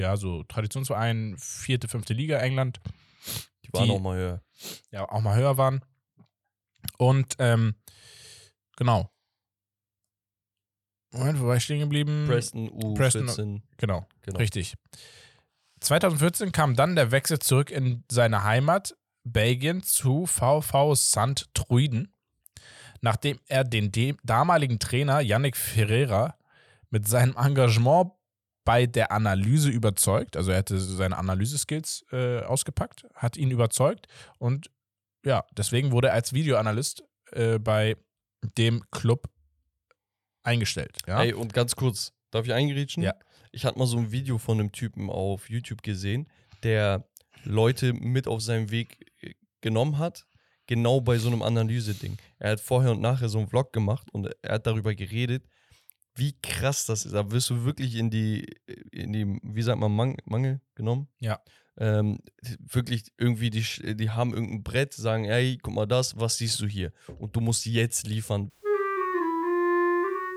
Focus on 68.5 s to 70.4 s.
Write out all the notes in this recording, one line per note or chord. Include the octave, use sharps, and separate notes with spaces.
G#4
G4
F#4
F4
E4
F4
G4
F#4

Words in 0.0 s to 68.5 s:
ja, so Traditionsvereinen, vierte, fünfte Liga England Die waren die- auch mal höher. ja auch mal höher waren. Und ähm, genau. Moment, wo war ich stehen geblieben? Preston U14. Preston- Genau, genau. richtig. 2014 kam dann der Wechsel zurück in seine Heimat Belgien zu VV St. Truiden, nachdem er den de- damaligen Trainer Yannick Ferreira mit seinem Engagement bei der Analyse überzeugt, also er hatte seine Analyseskills äh, ausgepackt, hat ihn überzeugt und ja, deswegen wurde er als Videoanalyst äh, bei dem Club eingestellt. Ja? Ey, und ganz kurz, darf ich eingerätschen? Ja. Ich hatte mal so ein Video von einem Typen auf YouTube gesehen, der Leute mit auf seinem Weg äh, genommen hat, genau bei so einem Analyse-Ding. Er hat vorher und nachher so einen Vlog gemacht und er hat darüber geredet, wie krass das ist. Da wirst du wirklich in die, in die wie sagt man, Mang Mangel genommen. Ja. ähm, wirklich irgendwie, die, die haben irgendein Brett, sagen, ey, guck mal das, was siehst du hier? Und du musst jetzt liefern.